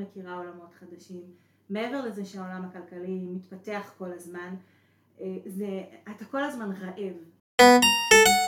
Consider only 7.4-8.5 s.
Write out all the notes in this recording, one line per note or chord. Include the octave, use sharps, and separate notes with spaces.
B3
A#5
A4
F#5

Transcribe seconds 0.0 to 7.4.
מכירה עולמות חדשים. מעבר לזה שהעולם הכלכלי מתפתח כל הזמן, אה, זה, אתה כל הזמן רעב